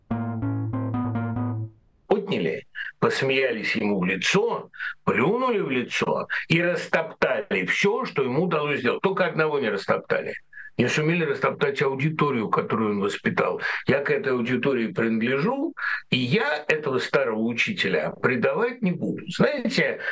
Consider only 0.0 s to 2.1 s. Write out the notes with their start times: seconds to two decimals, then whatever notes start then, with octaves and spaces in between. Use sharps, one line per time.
0.11 A2 A#3
0.42 A2 C#4
0.73 A2 C4
0.94 B3
1.04 A2
1.15 A#3
1.36 A2 B3